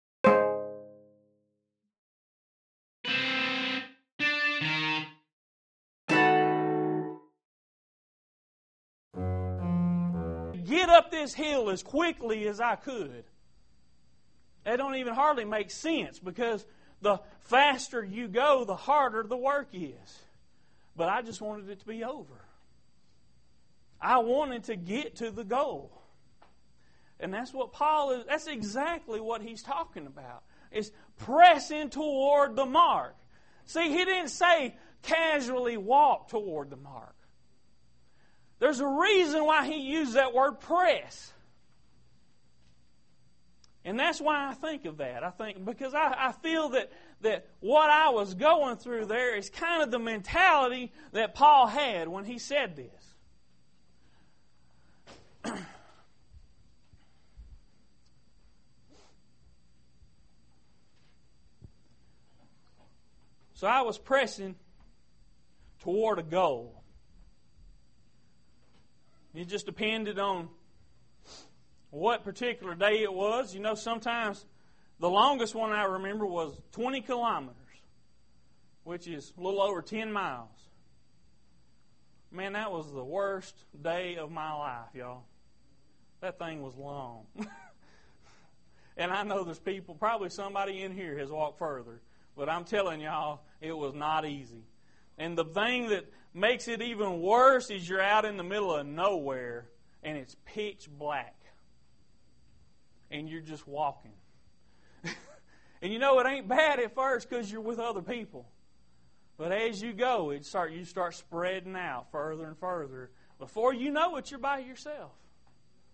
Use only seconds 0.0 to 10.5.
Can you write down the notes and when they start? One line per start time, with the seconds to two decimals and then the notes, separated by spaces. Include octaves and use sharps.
0.24 G#3 C5
3.05 C4 B4
4.20 D4
4.61 D#3 A#4
6.09 D#3 D#4 F#4 A4 B4 F#5
9.14 F#2
9.59 F3
10.13 E2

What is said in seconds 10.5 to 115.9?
get up this hill as quickly as I could. That don't even hardly make sense because the faster you go, the harder the work is. But I just wanted it to be over. I wanted to get to the goal. And that's what Paul is, that's exactly what he's talking about. Is pressing toward the mark. See, he didn't say casually walk toward the mark. There's a reason why he used that word press. And that's why I think of that. I think because I, I feel that, that what I was going through there is kind of the mentality that Paul had when he said this. so I was pressing toward a goal. It just depended on what particular day it was. You know, sometimes the longest one I remember was 20 kilometers, which is a little over 10 miles. Man, that was the worst day of my life, y'all. That thing was long. and I know there's people, probably somebody in here has walked further, but I'm telling y'all, it was not easy. And the thing that makes it even worse is you're out in the middle of nowhere and it's pitch black and you're just walking. and you know it ain't bad at first because you're with other people. But as you go, it start you start spreading out further and further. Before you know it, you're by yourself.